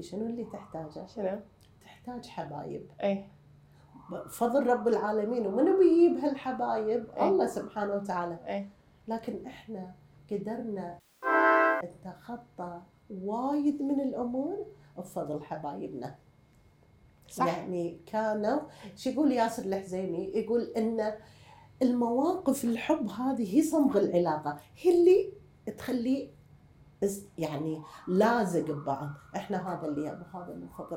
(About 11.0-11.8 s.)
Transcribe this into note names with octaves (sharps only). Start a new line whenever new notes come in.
D4 E4 G4 A4 C5